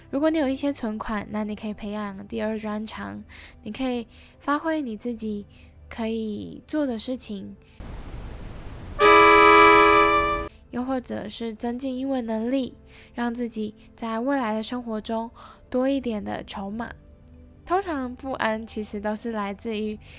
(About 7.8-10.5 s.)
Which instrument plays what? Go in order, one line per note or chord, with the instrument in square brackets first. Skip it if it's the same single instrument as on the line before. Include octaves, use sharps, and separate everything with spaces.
[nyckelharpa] E4 G#4 [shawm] D5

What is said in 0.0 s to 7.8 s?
如果你有一些存款，那你可以培养第二专长，你可以发挥你自己可以做的事情。